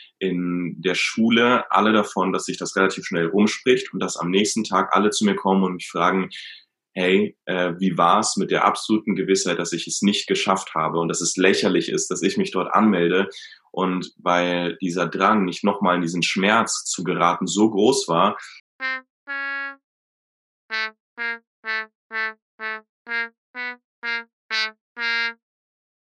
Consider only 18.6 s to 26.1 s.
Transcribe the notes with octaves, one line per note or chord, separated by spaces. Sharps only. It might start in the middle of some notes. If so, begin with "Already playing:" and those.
C4
C#4
A3
A#3
A3
A3
A3
A#3
B3
A#3
A3
A#3